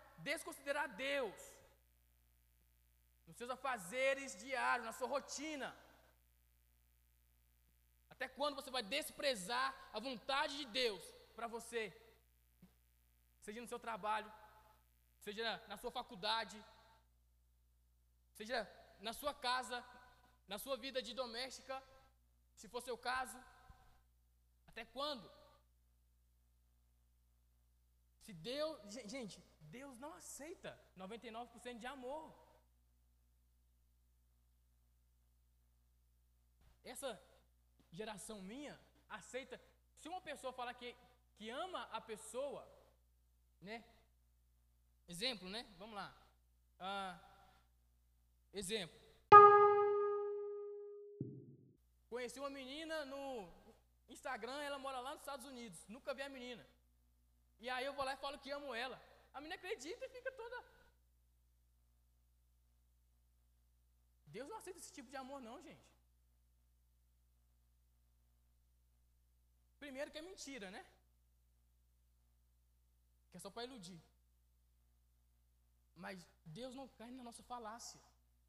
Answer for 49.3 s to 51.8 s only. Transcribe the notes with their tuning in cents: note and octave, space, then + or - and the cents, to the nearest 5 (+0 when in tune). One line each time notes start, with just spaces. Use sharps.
G#4 -25